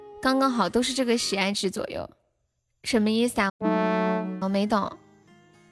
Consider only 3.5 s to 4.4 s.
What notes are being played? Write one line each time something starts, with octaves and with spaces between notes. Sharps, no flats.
F#3 G#3 A3 D#4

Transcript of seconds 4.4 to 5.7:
我没懂。